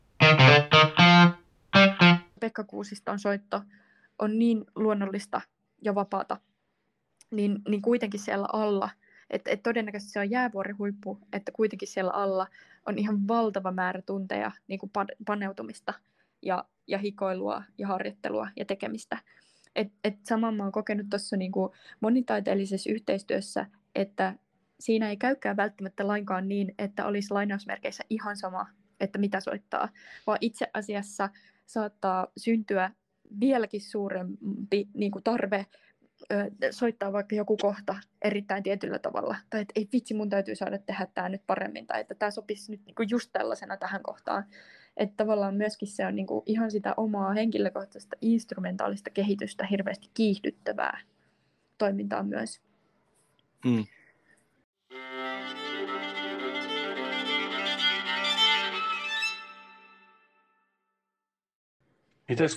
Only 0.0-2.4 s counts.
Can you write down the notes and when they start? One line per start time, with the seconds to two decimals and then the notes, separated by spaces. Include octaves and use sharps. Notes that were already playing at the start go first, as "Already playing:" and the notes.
0.22 D#3
0.39 C3
0.47 D3
0.73 D#3
0.99 F3
1.76 G3
2.02 F3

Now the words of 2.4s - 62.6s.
Pekka Kuusiston soitto on niin luonnollista ja vapaata, niin, niin kuitenkin siellä alla, että et todennäköisesti se on jäävuorihuippu, että kuitenkin siellä alla on ihan valtava määrä tunteja niin kuin paneutumista ja ja hikoilua ja harjoittelua ja tekemistä. Et, et saman mä oon kokenut tuossa niinku monitaiteellisessa yhteistyössä, että siinä ei käykään välttämättä lainkaan niin, että olisi lainausmerkeissä ihan sama, että mitä soittaa, vaan itse asiassa saattaa syntyä vieläkin suurempi niin kuin tarve soittaa vaikka joku kohta erittäin tietyllä tavalla, tai että ei vitsi, mun täytyy saada tehdä tämä nyt paremmin, tai että tämä sopisi nyt niinku just tällaisena tähän kohtaan. Että tavallaan myöskin se on niinku ihan sitä omaa henkilökohtaista instrumentaalista kehitystä hirveästi kiihdyttävää toimintaa myös. Mm. Mites